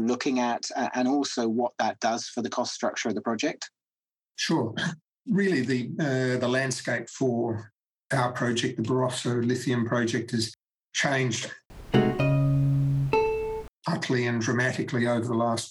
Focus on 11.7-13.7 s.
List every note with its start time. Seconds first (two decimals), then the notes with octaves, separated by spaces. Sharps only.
11.94 C3 G#3 A3 D#4 F#4 G#4
12.19 C#3 D#5
13.13 A4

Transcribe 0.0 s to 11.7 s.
looking at, and also what that does for the cost structure of the project? Sure. Really, the uh, the landscape for our project, the Barroso Lithium Project, has changed